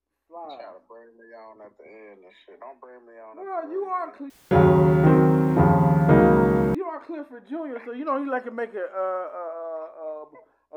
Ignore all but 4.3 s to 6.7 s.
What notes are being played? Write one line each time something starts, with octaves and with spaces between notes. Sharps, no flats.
D#2 C#3 F#3
D#3 F#3 C4
D#2 C#3 F3
C#2 C#3 F#3 A#3 D#4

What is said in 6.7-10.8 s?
You are Clifford Jr., so you know he like to make a uh, uh, uh,